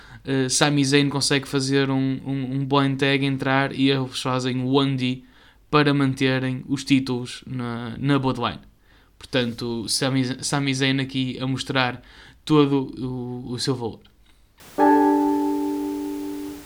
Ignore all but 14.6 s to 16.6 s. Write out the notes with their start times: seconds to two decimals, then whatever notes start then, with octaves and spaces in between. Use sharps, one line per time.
14.78 D4 G4 A4 G#5 A5